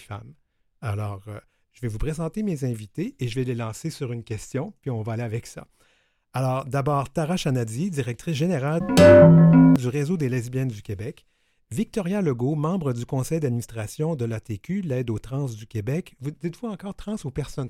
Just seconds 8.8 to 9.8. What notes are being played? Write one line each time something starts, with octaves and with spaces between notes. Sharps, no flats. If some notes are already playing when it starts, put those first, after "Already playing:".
Already playing: G3
C4
G2
F4
E3
G3
C4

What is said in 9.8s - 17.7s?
du Réseau des lesbiennes du Québec. Victoria Legault, membre du conseil d'administration de l'ATQ, l'aide aux trans du Québec. Vous dites-vous encore trans aux personnes